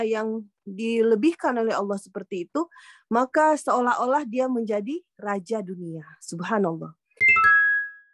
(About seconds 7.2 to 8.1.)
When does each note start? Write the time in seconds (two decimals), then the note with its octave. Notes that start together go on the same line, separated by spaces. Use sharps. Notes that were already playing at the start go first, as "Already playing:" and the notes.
7.21 C7
7.28 E7
7.36 E6
7.44 G#6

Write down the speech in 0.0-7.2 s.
yang dilebihkan oleh Allah seperti itu, maka seolah-olah dia menjadi raja dunia. Subhanallah.